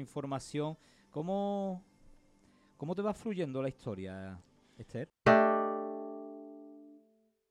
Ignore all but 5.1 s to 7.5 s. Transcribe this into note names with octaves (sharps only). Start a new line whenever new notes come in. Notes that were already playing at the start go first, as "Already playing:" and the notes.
A3 D4 G4 D#5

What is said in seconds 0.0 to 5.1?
información. ¿Cómo, ¿Cómo te va fluyendo la historia, Esther?